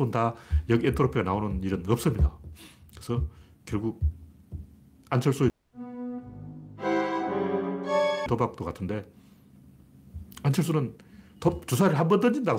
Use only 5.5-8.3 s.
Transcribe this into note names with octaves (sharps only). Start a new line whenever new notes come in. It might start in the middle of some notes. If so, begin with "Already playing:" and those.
B3
G#1
G#3 E4 G4 C5 F#5
F#2 C#3 F3 G3
C#5 D5 A5 C#6 G#6